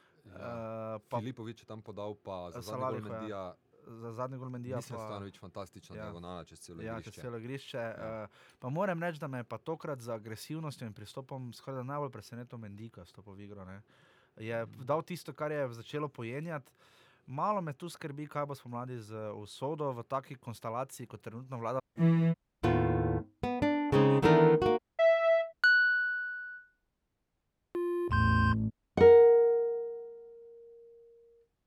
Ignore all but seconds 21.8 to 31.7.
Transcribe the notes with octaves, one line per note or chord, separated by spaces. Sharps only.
E3
D#2 A2 B3 F4
B3
D4
C#3 G#3 C4 C#4 D#4
D#3 E3 A3 B3 D4 A#4
A#3 F#4
E5
F#6
F4
A1 E2 C6 G6
A#4 F#5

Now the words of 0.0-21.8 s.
Ja. Uh, pa Filipovič je tam podal, pa za zadnji Salalihu, gol ja. Mendija. za zadnji gol Mendija. Mislim, Stanovič fantastična Ja. diagonala čez celo Ja, igrišče. čez celo igrišče. Ja. Uh, pa moram reči, da me je pa tokrat z agresivnostjo in pristopom skoraj da najbolj presenetil Mendika, stopil v igro. Ne. Je dal tisto, kar je začelo pojenjati. Malo me tu skrbi, kaj bo spomladi z usodo v taki konstelaciji, kot trenutno vlada